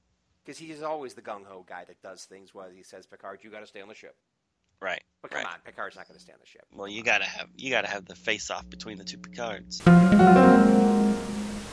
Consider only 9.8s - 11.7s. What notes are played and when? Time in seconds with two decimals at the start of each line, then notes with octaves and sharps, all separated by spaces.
9.86 F3 F4
10.03 F#3
10.12 G#3
10.19 F#3 F#4
10.27 F4
10.36 C4
10.43 A#3
10.52 G#3